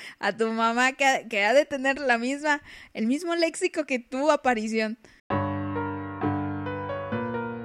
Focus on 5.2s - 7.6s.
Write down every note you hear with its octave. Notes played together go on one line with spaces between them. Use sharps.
G2 D3 C#5
A#4
G2 D3
B4
C#5
A#2 B4
A#4